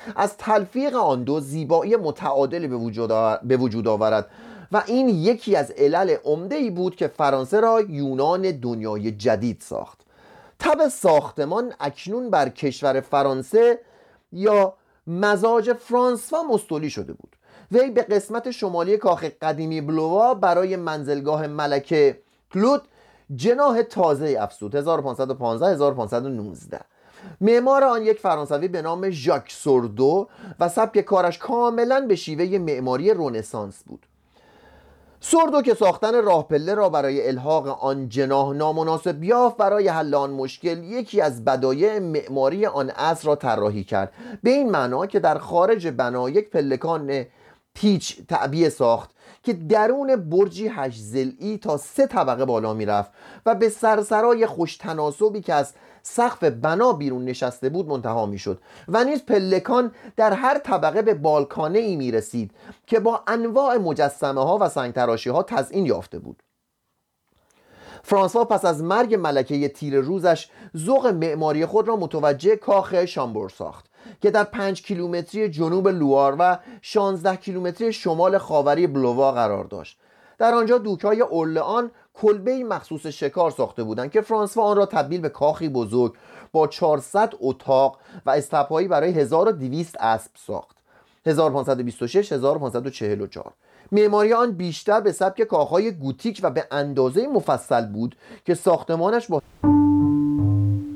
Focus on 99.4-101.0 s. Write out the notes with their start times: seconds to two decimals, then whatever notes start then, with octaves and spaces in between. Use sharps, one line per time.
99.63 G2 D4
100.00 D3
100.38 G#2